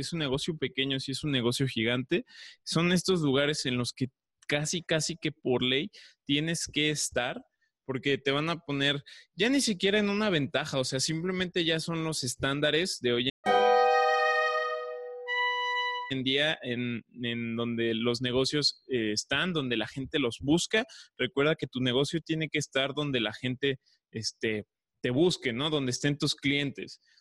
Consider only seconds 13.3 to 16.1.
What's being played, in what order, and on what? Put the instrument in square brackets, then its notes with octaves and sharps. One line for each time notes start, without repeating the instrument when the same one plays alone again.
[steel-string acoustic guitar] B4 F#5 G5 [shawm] D#5
[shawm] B5